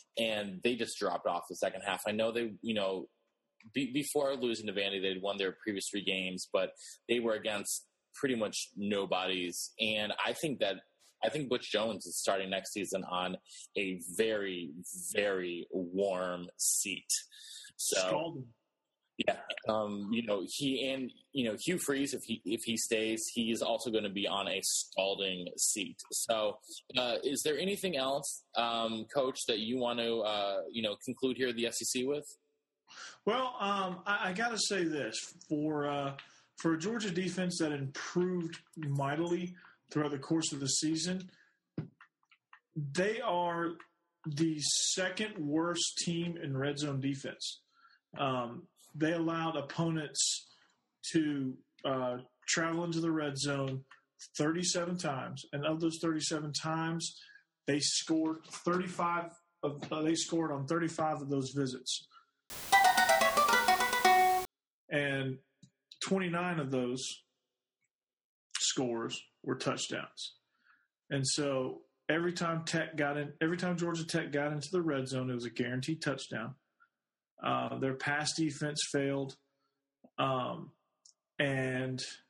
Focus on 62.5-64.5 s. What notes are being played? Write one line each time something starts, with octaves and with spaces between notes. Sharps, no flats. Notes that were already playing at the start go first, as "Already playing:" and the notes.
G5 B5
F#5 A#5
F#5 A#5
E5 G5
C#5 E5
D5
A#4
B4
F#4
B4
B4
F#4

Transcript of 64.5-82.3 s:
and 29 of those scores were touchdowns. And so every time Tech got in, every time Georgia Tech got into the red zone, it was a guaranteed touchdown. Uh, their pass defense failed, um, and